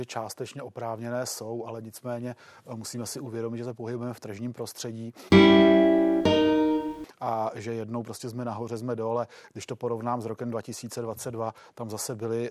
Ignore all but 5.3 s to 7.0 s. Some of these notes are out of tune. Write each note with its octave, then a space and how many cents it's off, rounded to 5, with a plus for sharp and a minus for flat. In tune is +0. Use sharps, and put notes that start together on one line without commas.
G3 -5 C#4 -5 E4 +0
D#4 -15 A#4 +5